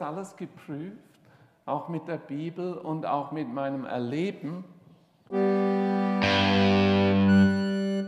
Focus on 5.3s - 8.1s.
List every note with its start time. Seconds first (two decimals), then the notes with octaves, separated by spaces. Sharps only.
5.31 G3 B3 G4
6.23 G2
7.28 G3 F#6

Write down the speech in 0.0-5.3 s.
alles geprüft, auch mit der Bibel und auch mit meinem Erleben.